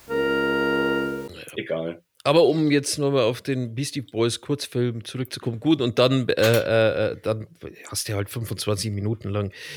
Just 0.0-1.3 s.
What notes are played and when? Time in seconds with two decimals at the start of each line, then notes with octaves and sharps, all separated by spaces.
0.10 C#2 A#4